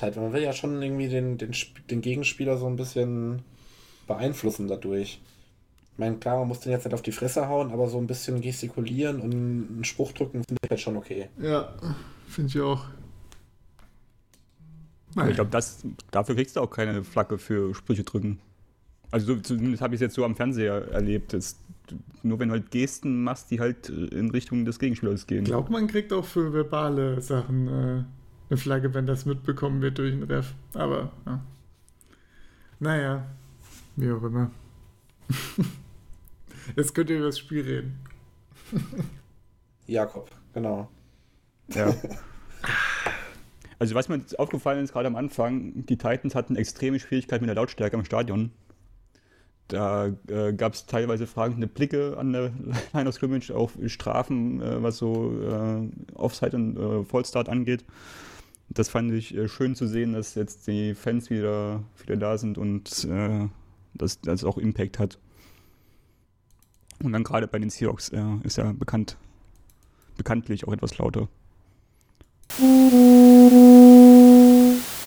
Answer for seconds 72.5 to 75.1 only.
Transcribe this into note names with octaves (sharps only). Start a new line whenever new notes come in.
C4
B3
B3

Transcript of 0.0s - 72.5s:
halt. Man will ja schon irgendwie den, den, den Gegenspieler so ein bisschen beeinflussen dadurch. Ich meine, klar, man muss den jetzt nicht auf die Fresse hauen, aber so ein bisschen gestikulieren und einen Spruch drücken finde ich halt schon okay. Ja, finde ich auch. Nein. Ich glaube, dafür kriegst du auch keine Flagge für Sprüche drücken. Also so, zumindest habe ich es jetzt so am Fernseher erlebt. Dass nur wenn du halt Gesten machst, die halt äh, in Richtung des Gegenspielers gehen. Ich glaube, man kriegt auch für verbale Sachen äh, eine Flagge, wenn das mitbekommen wird durch einen Ref. Aber, ja. Naja, wie auch immer. Jetzt könnt ihr über das Spiel reden. Jakob, genau. Ja. Also was mir aufgefallen ist, gerade am Anfang, die Titans hatten extreme Schwierigkeiten mit der Lautstärke im Stadion. Da äh, gab es teilweise fragende Blicke an der Line of Scrimmage auf Strafen, äh, was so äh, Offside und äh, Vollstart angeht. Das fand ich äh, schön zu sehen, dass jetzt die Fans wieder, wieder da sind und äh, dass das auch Impact hat. Und dann gerade bei den Seahawks äh, ist er bekannt, bekanntlich auch etwas lauter.